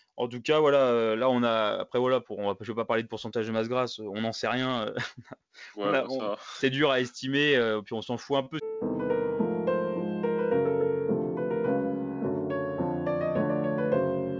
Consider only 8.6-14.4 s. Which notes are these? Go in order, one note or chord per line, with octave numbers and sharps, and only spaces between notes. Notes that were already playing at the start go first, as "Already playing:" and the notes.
Already playing: A4
E2 C3 D#3 G3
B4
A#4
G#2 F3 A3
C5
G#2 F3 G#3
A#4
B4
F#2 C#3 F#3 A#4
A4
A4
D2 C3 F3 A3
B4
A#4
C#2 C#3 F#3 B4
F#2 D3 F#3 A3
C#5
F2 D3 F3
D5
D#5
D2 D3 F3 A3 C#5
D5
C#5
B4
F#2 C#3 F#3 C5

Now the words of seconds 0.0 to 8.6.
En tout cas, voilà, euh, là on a, après voilà, pour, on va, je vais pas parler de pourcentage de masse grasse, on n'en sait rien. Euh, c'est dur à estimer, euh, puis on s'en fout un peu.